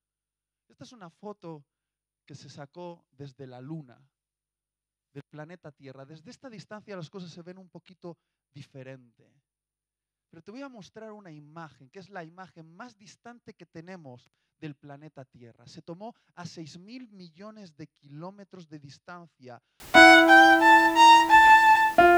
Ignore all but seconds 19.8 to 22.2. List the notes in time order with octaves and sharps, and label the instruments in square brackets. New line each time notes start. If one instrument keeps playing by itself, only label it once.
[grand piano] E4 [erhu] F#5
[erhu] G5
A5
A#5
A5
[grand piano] F4